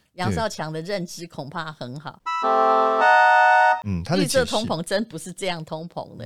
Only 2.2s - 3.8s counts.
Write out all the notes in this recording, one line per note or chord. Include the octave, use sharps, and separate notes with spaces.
B5 E6
A3 C4 G4 A4
D#5 F#5 A5 A#5